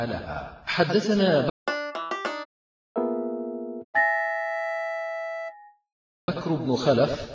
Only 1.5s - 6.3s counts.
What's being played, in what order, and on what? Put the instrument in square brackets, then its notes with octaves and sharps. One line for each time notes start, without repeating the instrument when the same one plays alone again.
[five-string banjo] D4
E3
G4
D4 D#4
[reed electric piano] A#3 B3 F4 G#4 A#4 E5
[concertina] E5 [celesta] G#5 A6 A#6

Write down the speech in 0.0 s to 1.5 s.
لها. حدثنا